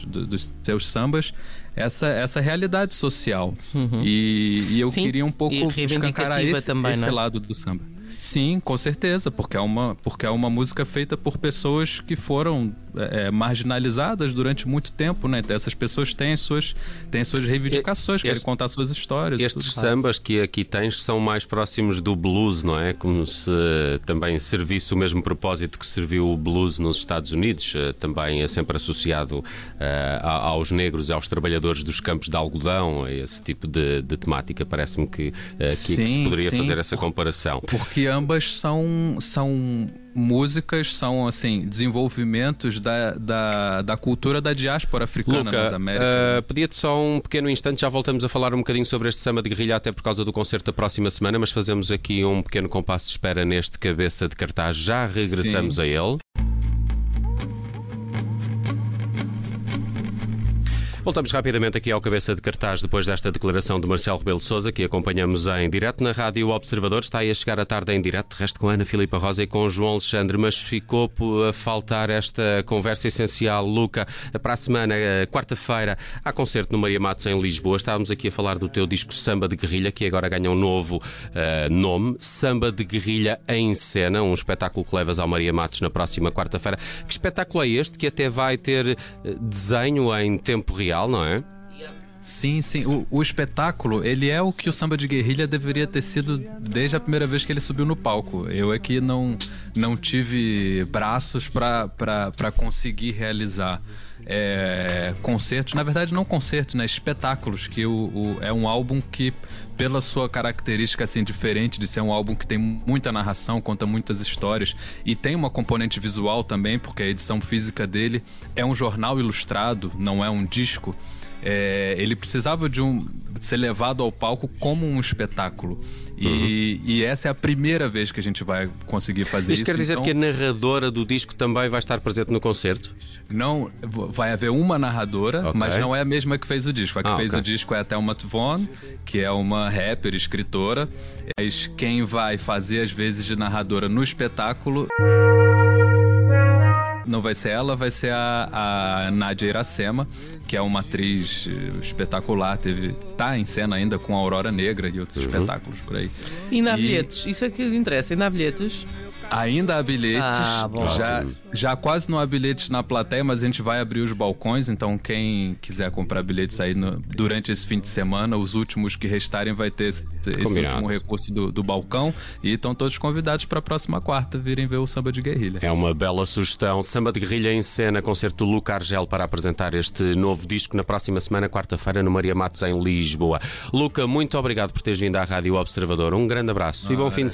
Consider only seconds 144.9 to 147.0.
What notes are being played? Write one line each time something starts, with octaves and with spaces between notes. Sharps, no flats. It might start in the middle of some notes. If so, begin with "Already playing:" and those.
Already playing: A#4
G#2
C#4
D#4